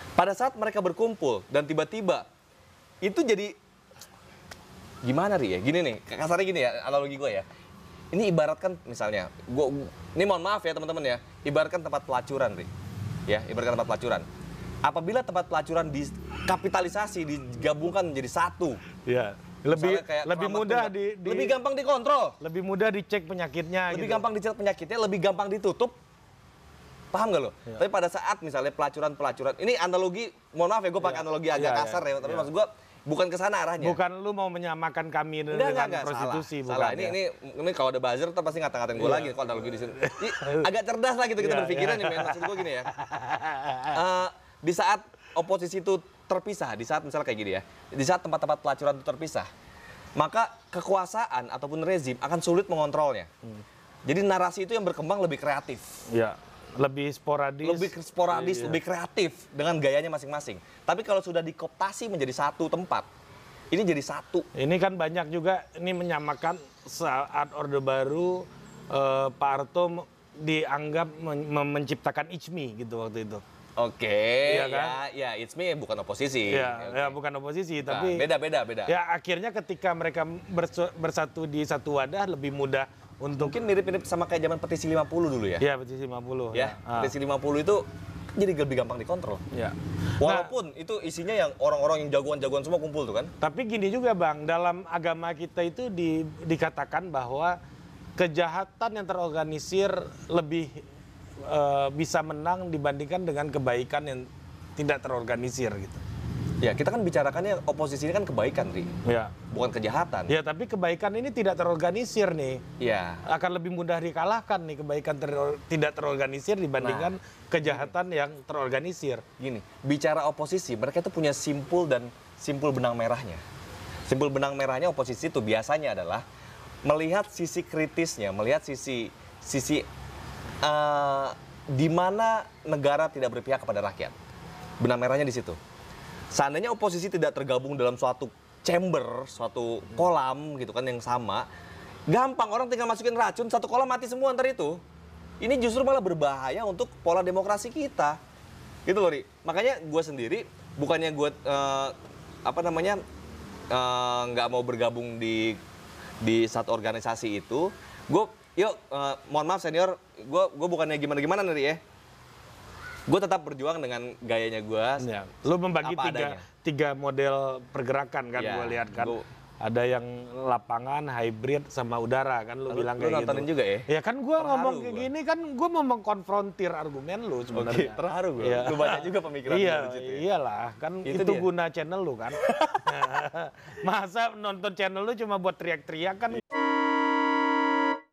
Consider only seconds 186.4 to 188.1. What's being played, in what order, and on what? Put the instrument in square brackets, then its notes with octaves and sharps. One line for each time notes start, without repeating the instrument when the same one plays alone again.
[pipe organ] C#4 D#4 A#4 C#5 B5